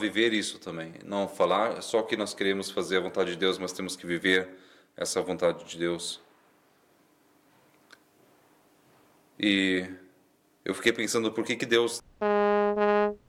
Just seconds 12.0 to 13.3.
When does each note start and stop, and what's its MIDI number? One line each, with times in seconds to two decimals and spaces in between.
12.22 12.72 56
12.77 13.08 56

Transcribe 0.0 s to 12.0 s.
viver isso também, não falar só que nós queremos fazer a vontade de Deus, mas temos que viver essa vontade de Deus. E eu fiquei pensando por que, que Deus